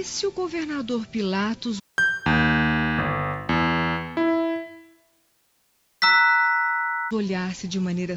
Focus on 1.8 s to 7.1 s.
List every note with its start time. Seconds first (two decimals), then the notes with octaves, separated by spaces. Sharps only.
1.98 G6
2.26 D#2
2.98 G1
3.49 E2
4.17 E4
6.02 A#5 E6 F#6 B6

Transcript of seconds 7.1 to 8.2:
olhasse de maneira